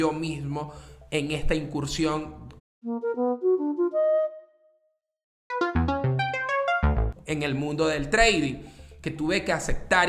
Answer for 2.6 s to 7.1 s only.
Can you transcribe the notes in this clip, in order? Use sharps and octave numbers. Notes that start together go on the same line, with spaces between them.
A#3
A#4
B3
F#4
D4
F4
D#5
B4
F4
E2
C#4
C3
G5
C5
C#5
F5
D2
A1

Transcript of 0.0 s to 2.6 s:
yo mismo en esta incursión